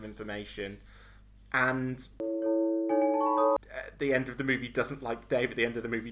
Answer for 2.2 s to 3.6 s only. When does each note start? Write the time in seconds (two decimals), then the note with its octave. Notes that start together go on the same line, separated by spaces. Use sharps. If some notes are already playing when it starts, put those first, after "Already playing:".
Already playing: E4 A4 C#5
2.42 E4 A4 C#5
2.89 D#4 A4 C#5 G#5
3.02 G#5
3.14 A5
3.20 C#6
3.26 B5
3.37 A4 C#5 D#6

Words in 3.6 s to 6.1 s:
at the end of the movie doesn't like Dave at the end of the movie